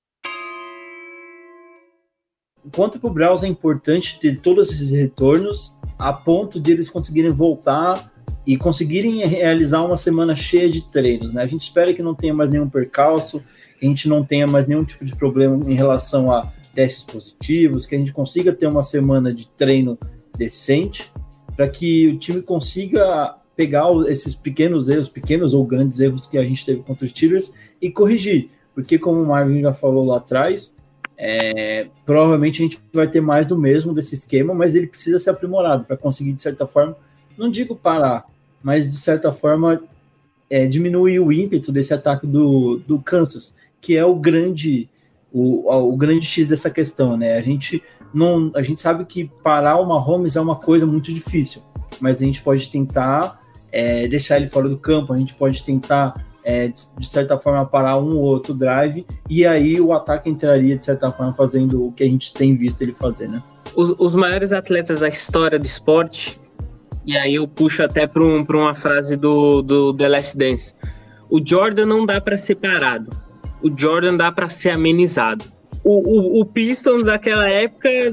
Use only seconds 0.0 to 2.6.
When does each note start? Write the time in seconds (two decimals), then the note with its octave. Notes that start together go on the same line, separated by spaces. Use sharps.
0.25 E4 F4 C#5 C6 D#6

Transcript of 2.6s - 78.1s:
quanto para o Browns é importante ter todos esses retornos a ponto de eles conseguirem voltar e conseguirem realizar uma semana cheia de treinos, né? A gente espera que não tenha mais nenhum percalço, que a gente não tenha mais nenhum tipo de problema em relação a testes positivos, que a gente consiga ter uma semana de treino decente, para que o time consiga pegar esses pequenos erros, pequenos ou grandes erros que a gente teve contra os Steelers e corrigir, porque como o Marvin já falou lá atrás, é, provavelmente a gente vai ter mais do mesmo desse esquema, mas ele precisa ser aprimorado para conseguir de certa forma, não digo parar, mas de certa forma é, diminuir o ímpeto desse ataque do, do Kansas, que é o grande o, o grande X dessa questão, né? A gente não, a gente sabe que parar o Mahomes é uma coisa muito difícil, mas a gente pode tentar é, deixar ele fora do campo, a gente pode tentar é, de, certa forma parar um ou outro drive e aí o ataque entraria de certa forma fazendo o que a gente tem visto ele fazer, né? Os, os maiores atletas da história do esporte E aí eu puxo até para um, uma frase do, do The Last Dance. O Jordan não dá para ser parado. O Jordan dá para ser amenizado. O, o, o Pistons daquela época